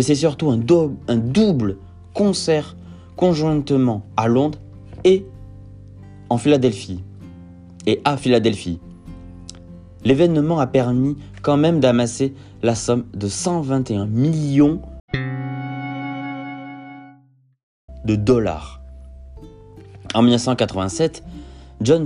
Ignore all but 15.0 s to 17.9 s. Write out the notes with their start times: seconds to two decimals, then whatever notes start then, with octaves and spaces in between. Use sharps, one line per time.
15.14 C3 C#4 F#5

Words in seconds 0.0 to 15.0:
c'est surtout un, un double concert conjointement à Londres et en Philadelphie. Et à Philadelphie. L'événement a permis quand même d'amasser la somme de 121 millions